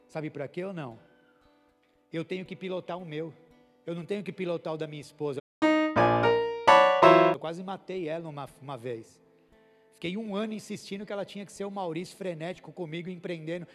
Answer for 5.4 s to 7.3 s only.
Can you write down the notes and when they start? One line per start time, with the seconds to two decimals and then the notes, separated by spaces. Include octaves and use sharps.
5.62 D#4
5.96 A#1 F3 D5 G#5
6.23 A#4
6.68 C#5 D5 F#5 A5 B5 D6
7.02 E3 F#3 F4 C5 C#5 E5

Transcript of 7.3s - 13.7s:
Eu quase matei ela uma, uma vez. Fiquei um ano insistindo que ela tinha que ser o Maurício frenético comigo, empreendendo.